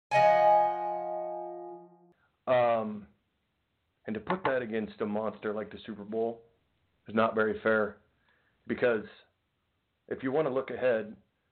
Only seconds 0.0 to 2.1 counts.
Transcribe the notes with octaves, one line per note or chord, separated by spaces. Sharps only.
F3 D#5 F#5 G#5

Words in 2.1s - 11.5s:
Um, and to put that against a monster like the Super Bowl is not very fair because if you want to look ahead,